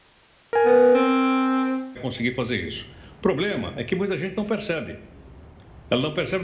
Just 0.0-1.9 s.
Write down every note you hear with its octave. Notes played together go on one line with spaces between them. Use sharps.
A#4 G#5
B3
C4